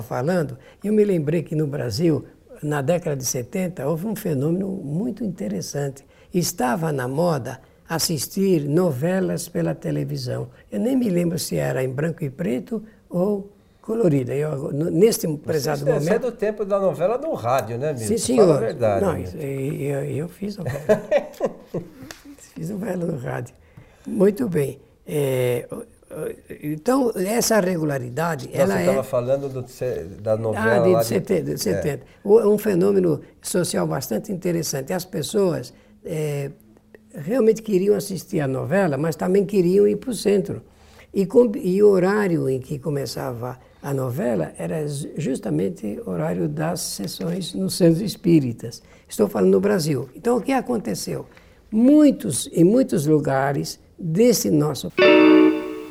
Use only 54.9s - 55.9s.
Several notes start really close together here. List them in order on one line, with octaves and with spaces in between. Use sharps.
F#4 D5 A4 D#4